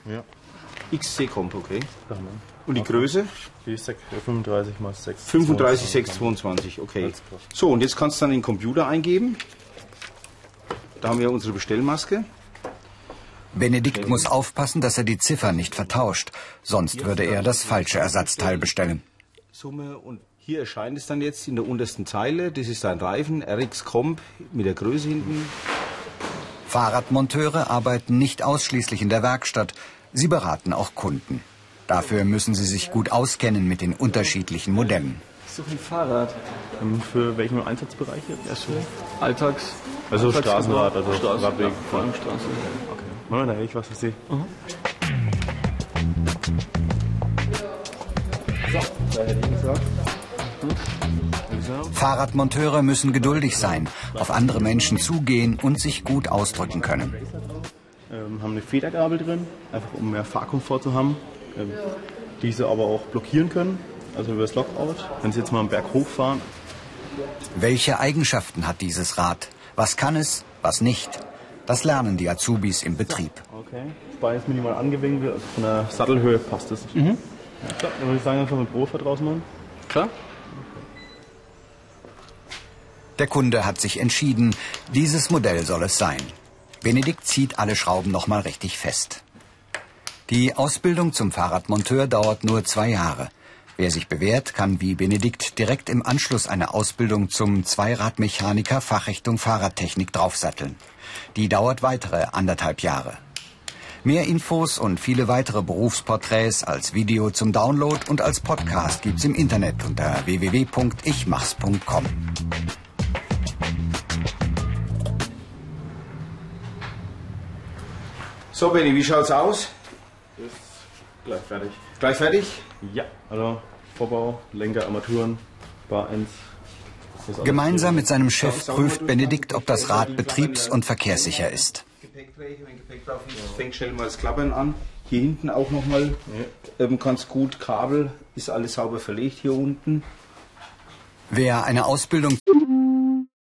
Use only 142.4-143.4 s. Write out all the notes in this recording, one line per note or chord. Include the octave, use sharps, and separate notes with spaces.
G4
D4
D#4
C4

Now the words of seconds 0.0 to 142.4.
Ja. XC Comp, okay. Und die Größe? Die ist 35 mal 6. 35, 6, 22, okay. So, und jetzt kannst du dann in den Computer eingeben. Da haben wir unsere Bestellmaske. Benedikt muss aufpassen, dass er die Ziffer nicht vertauscht, sonst würde er das falsche Ersatzteil bestellen. Summe und hier erscheint es dann jetzt in der untersten Zeile. Das ist ein Reifen, RX Comp mit der Größe hinten. Fahrradmonteure arbeiten nicht ausschließlich in der Werkstatt, sie beraten auch Kunden. Dafür müssen sie sich gut auskennen mit den unterschiedlichen Modellen. So ein Fahrrad. Ähm, Für welchen Einsatzbereich jetzt? Ja, so Alltags. Also Alltags- Straßenrad, also Straßen, Radweg. Machen wir da ehrlich was für Sie? Fahrradmonteure müssen geduldig sein, auf andere Menschen zugehen und sich gut ausdrücken können. Ähm, haben eine Federgabel drin, einfach um mehr Fahrkomfort zu haben. Ähm, diese aber auch blockieren können, also über das Lockout. Wenn Sie jetzt mal einen Berg hochfahren, Welche Eigenschaften hat dieses Rad? Was kann es, was nicht? Das lernen die Azubis im Betrieb. Okay. Das Bein ist minimal angewinkelt, also von der Sattelhöhe passt es. Mhm. Ja, klar, dann würde ich sagen, einfach mit Brot draus machen. Klar? Der Kunde hat sich entschieden, dieses Modell soll es sein. Benedikt zieht alle Schrauben nochmal richtig fest. Die Ausbildung zum Fahrradmonteur dauert nur zwei Jahre. Wer sich bewährt, kann wie Benedikt direkt im Anschluss eine Ausbildung zum Zweiradmechaniker Fachrichtung Fahrradtechnik draufsatteln. Die dauert weitere anderthalb Jahre. Mehr Infos und viele weitere Berufsporträts als Video zum Download und als Podcast gibt's im Internet unter www.ichmachs.com. So, Benny, wie schaut's aus? Ist gleich fertig. Gleich fertig? Ja, also Vorbau, Lenker, Armaturen, Bar 1. Gemeinsam mit seinem Chef prüft Benedikt, ob das Rad betriebs- und verkehrssicher ist. Gepäckträger, wenn Gepäck drauf ist, fängt schnell mal das Klappern an. Hier hinten auch nochmal ähm, ganz gut. Kabel ist alles sauber verlegt hier unten. Wer eine Ausbildung